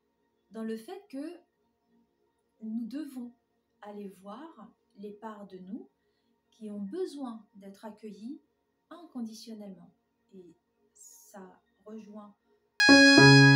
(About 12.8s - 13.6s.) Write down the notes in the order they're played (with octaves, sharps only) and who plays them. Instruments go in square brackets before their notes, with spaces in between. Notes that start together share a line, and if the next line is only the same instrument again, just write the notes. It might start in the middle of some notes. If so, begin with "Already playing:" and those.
Already playing: [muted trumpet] G#5
[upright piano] C#4
C#3